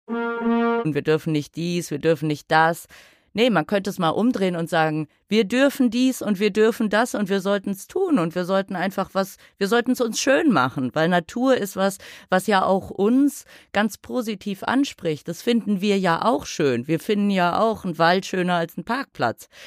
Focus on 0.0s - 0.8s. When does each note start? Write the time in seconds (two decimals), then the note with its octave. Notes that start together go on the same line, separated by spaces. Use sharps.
0.10 A#3
0.44 A#3